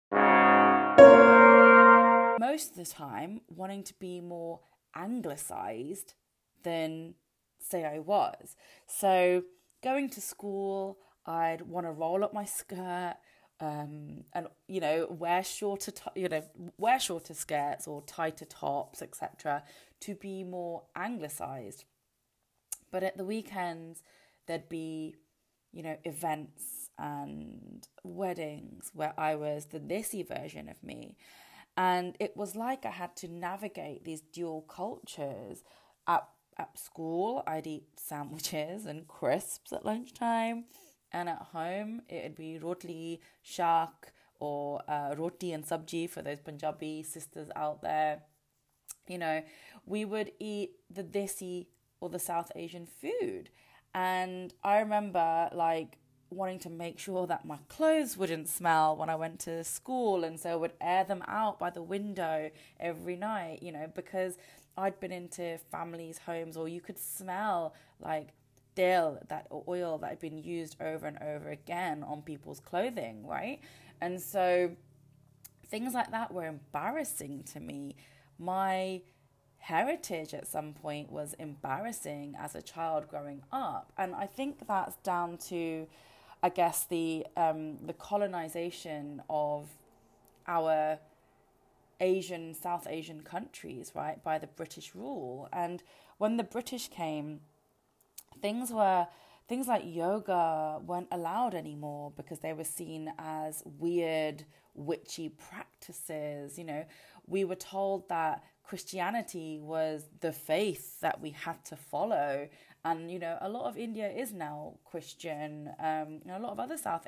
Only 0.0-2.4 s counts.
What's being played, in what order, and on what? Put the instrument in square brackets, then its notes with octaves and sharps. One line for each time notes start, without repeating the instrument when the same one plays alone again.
[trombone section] G#2 C#3 F#4
[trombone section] A#3 A#4 C5 [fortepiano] C#5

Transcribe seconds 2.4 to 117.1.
most of the time wanting to be more anglicized than, say, I was. So, going to school, I'd want to roll up my skirt, um, and you know wear shorter you know wear shorter skirts or tighter tops etc to be more anglicized. But at the weekends there'd be you know events and weddings where i was the desi version of me. And it was like i had to navigate these dual cultures. At at school i'd eat sandwiches and crisps at lunchtime and at home it'd be rotli, shak, or uh, roti and sabji for those Punjabi sisters out there. You know, we would eat the desi or the South Asian food. And I remember like wanting to make sure that my clothes wouldn't smell when I went to school and so I would air them out by the window every night, you know, because I'd been into families' homes or you could smell like still that oil that had been used over and over again on people's clothing, right? And so things like that were embarrassing to me. My heritage at some point was embarrassing as a child growing up, and I think that's down to, I guess, the um, the colonization of our Asian, South Asian countries, right, by the British rule. And when the British came, things were things like yoga weren't allowed anymore because they were seen as weird witchy practices you know. We were told that christianity was the faith that we had to follow. And you know a lot of india is now christian um, a lot of other south